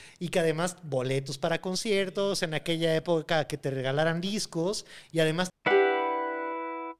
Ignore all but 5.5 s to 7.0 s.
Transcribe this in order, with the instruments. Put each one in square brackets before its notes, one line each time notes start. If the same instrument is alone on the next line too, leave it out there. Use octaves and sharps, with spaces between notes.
[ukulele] D4 G4 [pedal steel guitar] E4 B4 F#5